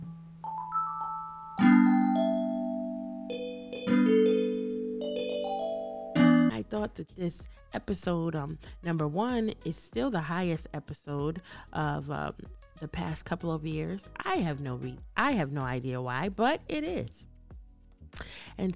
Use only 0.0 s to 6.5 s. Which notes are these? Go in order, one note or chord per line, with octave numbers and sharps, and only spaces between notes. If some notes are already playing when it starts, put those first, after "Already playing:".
Already playing: E3
A5
B5
E6
D6
A5
G3 B3 D4 G5
A5
G5
G5
E5
B4
B4
G3 B3 D4 B4
A4
B4
D5
B4
D5
G5
E5
E3 B3 D4 D5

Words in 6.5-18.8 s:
I thought that this episode, um, number one, is still the highest episode of um, the past couple of years. I have no re- I have no idea why, but it is. And